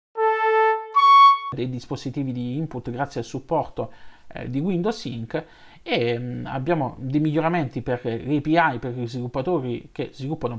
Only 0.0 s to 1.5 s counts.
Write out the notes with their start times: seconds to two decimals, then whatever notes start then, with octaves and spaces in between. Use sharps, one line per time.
0.18 A4
0.96 C#6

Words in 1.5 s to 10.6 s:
dei dispositivi di input grazie al supporto eh, di Windows Inc. e mm, abbiamo dei miglioramenti per le API per gli sviluppatori che sviluppano